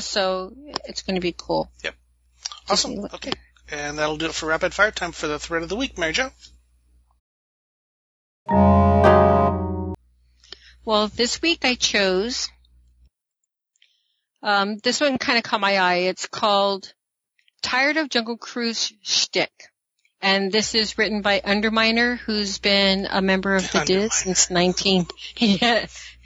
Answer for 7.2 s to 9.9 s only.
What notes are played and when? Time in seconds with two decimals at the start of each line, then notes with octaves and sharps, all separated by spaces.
8.49 F2 C#3 G3 G#3 A#5
9.04 F#3 D#4 G4